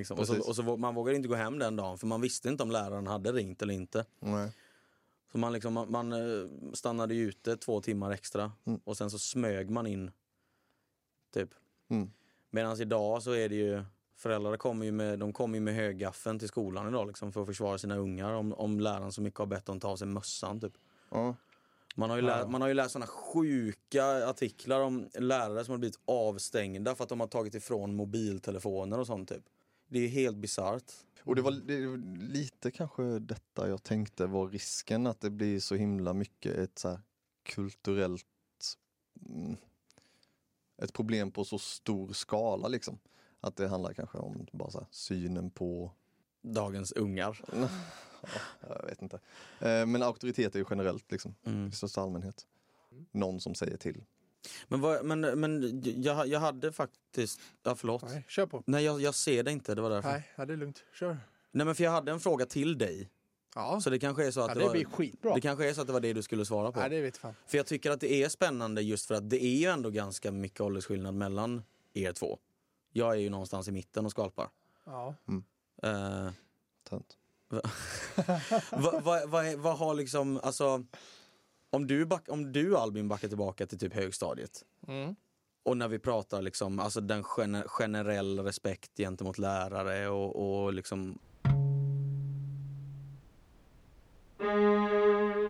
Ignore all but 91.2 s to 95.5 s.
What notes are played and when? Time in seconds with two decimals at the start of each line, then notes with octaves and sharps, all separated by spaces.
91.45 C#3 D4
94.41 G#3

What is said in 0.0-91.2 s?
Liksom. Och, så, och så, man vågade inte gå hem den dagen för man visste inte om läraren hade ringt eller inte. Nej. Så man, liksom, man, man eh, stannade ju ute två timmar extra Mm. och sen så smög man in. Typ. Mm. Medan idag så är det ju Föräldrar kommer ju med, de kommer med högaffeln till skolan idag liksom, för att försvara sina ungar om, om läraren så mycket har bett dem ta av sig mössan. Typ. Ja. Man har ju, lä- man har ju läst såna sjuka artiklar om lärare som har blivit avstängda för att de har tagit ifrån mobiltelefoner och sånt. Typ. Det är helt bisarrt. Och det var, det var lite kanske detta jag tänkte var risken att det blir så himla mycket ett så kulturellt mm, ett problem på så stor skala liksom. Att det handlar kanske om bara synen på, Dagens ungar. jag vet inte. Eh, Men auktoritet är ju generellt liksom, Mm. i största allmänhet. Någon som säger till. Men, vad, men, men jag, jag hade faktiskt... Ja, förlåt. Nej, Nej, kör på. jag, jag ser det inte, det var därför. Nej. Nej, ja, det är lugnt. Kör. men för jag hade en fråga till dig. Ja, Så det kanske är så att ja det, det var, blir skitbra. det kanske är så att det var det du skulle svara på. Nej, det vet fan. För jag tycker att det är spännande just för att det är ju ändå ganska mycket åldersskillnad mellan er två. Jag är ju någonstans i mitten och skvalpar. Ja. Eh, Tönt. Vad, vad, vad, vad har liksom, alltså om du, back, om du Albin backar tillbaka till typ högstadiet Mm. och när vi pratar liksom, alltså den gener, generell respekt gentemot lärare och, och liksom